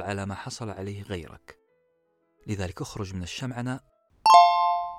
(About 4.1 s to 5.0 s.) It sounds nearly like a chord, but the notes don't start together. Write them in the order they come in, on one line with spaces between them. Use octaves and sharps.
A5 C6 F5